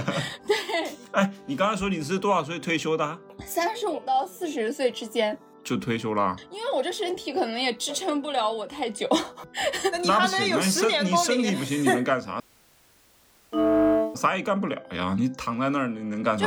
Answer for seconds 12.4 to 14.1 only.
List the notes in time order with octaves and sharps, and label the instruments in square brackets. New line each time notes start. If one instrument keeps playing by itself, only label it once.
[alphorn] A3 [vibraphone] D#4